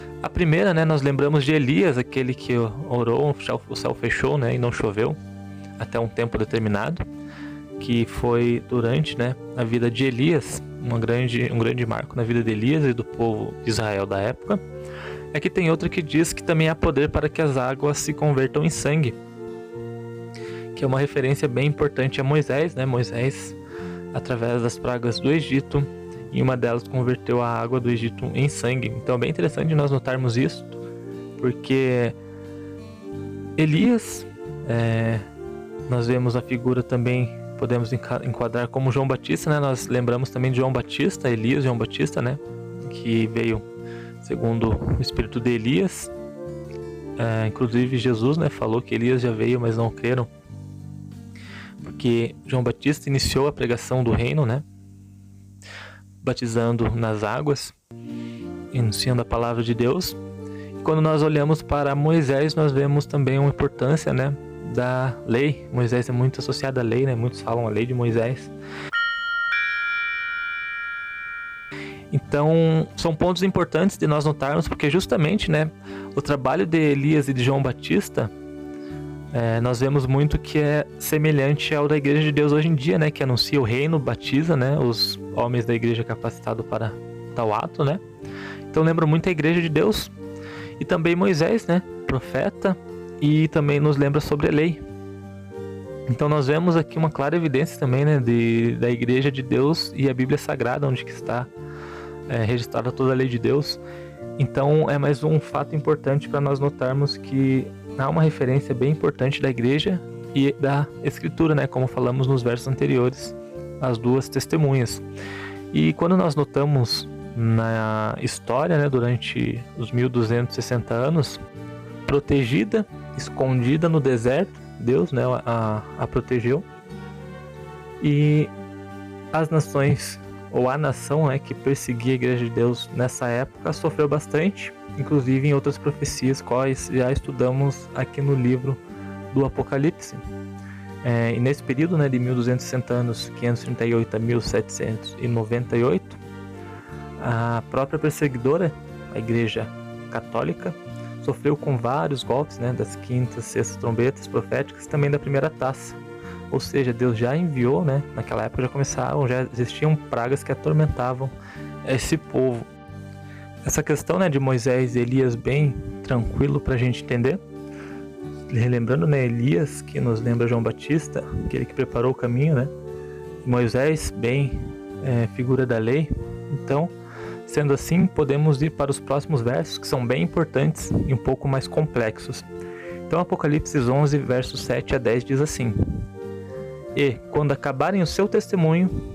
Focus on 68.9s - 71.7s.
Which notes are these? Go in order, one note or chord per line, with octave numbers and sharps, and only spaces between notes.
E6 F6 A#6 F#7
F#6 G#6 D7